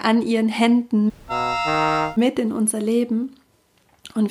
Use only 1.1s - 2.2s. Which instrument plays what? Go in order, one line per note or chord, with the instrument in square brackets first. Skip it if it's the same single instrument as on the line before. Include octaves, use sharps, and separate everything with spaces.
[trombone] B2 [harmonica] F5 A#5 E6
[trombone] D#3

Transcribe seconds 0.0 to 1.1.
an ihren Händen